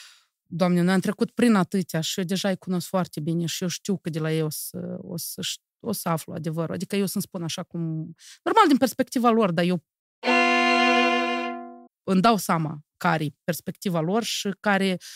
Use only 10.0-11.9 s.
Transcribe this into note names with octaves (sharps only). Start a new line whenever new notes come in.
B3 F4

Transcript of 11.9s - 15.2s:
îmi dau seama care e perspectiva lor și care